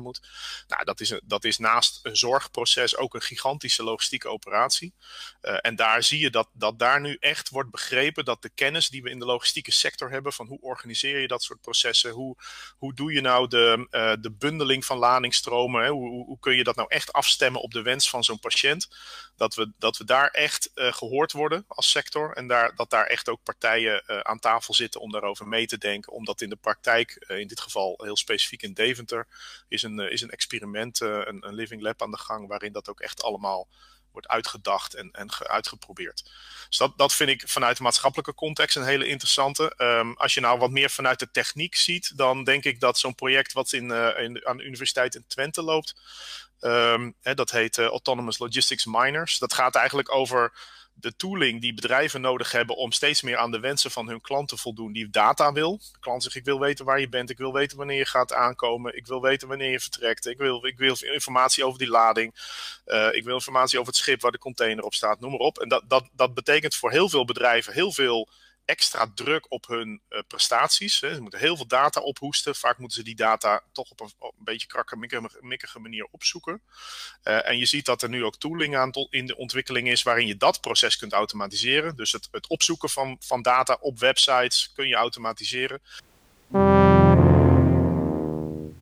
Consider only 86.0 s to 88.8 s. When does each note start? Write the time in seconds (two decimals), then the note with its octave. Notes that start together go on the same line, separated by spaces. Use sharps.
86.54 F2 C3 D#3 G3
87.16 D2
87.62 D#2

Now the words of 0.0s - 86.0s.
moet. Nou, dat is, een, dat is naast een zorgproces ook een gigantische logistieke operatie. En daar zie je dat, dat daar nu echt wordt begrepen dat de kennis die we in de logistieke sector hebben, van hoe organiseer je dat soort processen, hoe, hoe doe je nou de, de bundeling van ladingsstromen, hè? Hoe, hoe kun je dat nou echt afstemmen op de wens van zo'n patiënt, dat we, dat we daar echt gehoord worden als sector. En daar, dat daar echt ook partijen uh, aan tafel zitten om daarover mee te denken. Omdat in de praktijk, uh, in dit geval heel specifiek in Deventer, is een, uh, is een experiment, een, een living lab aan de gang, waarin dat ook echt allemaal wordt uitgedacht en, en uitgeprobeerd. Dus dat, dat vind ik vanuit de maatschappelijke context een hele interessante. Um, als je nou wat meer vanuit de techniek ziet, dan denk ik dat zo'n project wat in, in, aan de Universiteit in Twente loopt, um, hè, dat heet Autonomous Logistics Miners. Dat gaat eigenlijk over de tooling die bedrijven nodig hebben om steeds meer aan de wensen van hun klanten te voldoen, die data wil. De klant zegt: Ik wil weten waar je bent, ik wil weten wanneer je gaat aankomen, ik wil weten wanneer je vertrekt, ik wil, ik wil informatie over die lading, uh, ik wil informatie over het schip waar de container op staat, noem maar op. En dat, dat, dat betekent voor heel veel bedrijven heel veel extra druk op hun uh, prestaties. Hè. Ze moeten heel veel data ophoesten. Vaak moeten ze die data toch op een, beetje krakkemikkige manier opzoeken. Uh, en je ziet dat er nu ook tooling aan in de ontwikkeling is waarin je dat proces kunt automatiseren. Dus het, het opzoeken van, van data op websites kun je automatiseren.